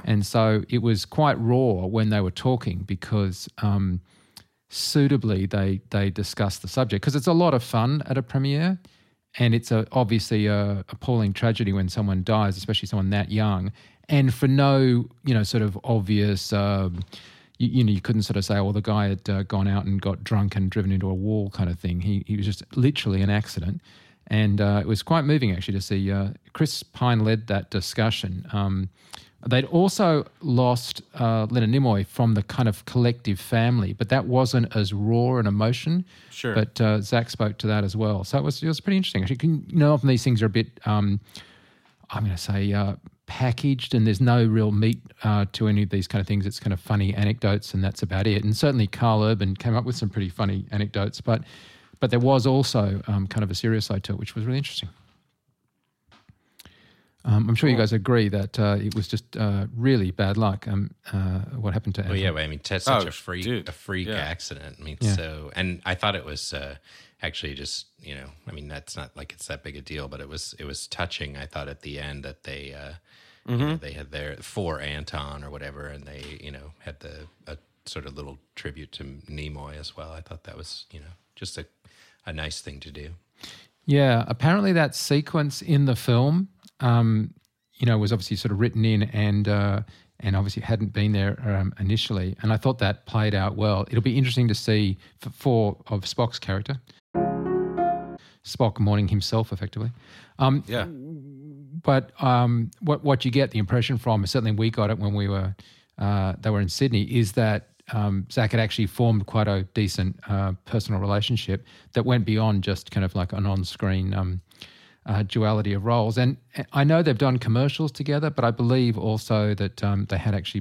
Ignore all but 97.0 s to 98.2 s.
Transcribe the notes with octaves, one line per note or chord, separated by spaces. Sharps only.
C#2 C#3 F3 G#3 F4
F#4
F4